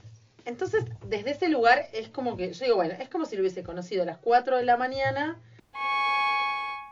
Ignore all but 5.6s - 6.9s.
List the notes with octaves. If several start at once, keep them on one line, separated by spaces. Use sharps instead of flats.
G#5 C#6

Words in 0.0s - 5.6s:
Entonces, desde ese lugar es como que, yo digo, bueno, es como si lo hubiese conocido a las 4 de la mañana